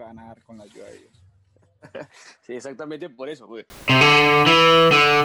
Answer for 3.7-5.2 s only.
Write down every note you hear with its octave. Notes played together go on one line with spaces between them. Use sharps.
C3
D3
E3
D3